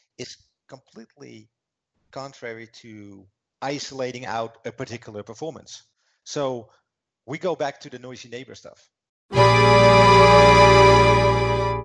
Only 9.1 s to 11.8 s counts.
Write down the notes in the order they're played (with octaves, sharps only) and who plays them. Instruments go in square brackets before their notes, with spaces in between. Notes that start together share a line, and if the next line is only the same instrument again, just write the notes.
[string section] A#1 G3 G#4 D5 B5 D6